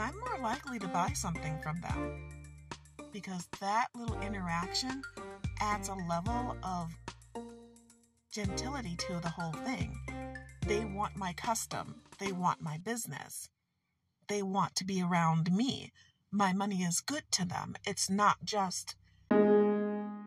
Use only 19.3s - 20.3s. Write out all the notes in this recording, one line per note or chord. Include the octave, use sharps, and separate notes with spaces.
G#3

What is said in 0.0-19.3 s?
I'm more likely to buy something from them because that little interaction adds a level of gentility to the whole thing. They want my custom, they want my business, they want to be around me. My money is good to them. It's not just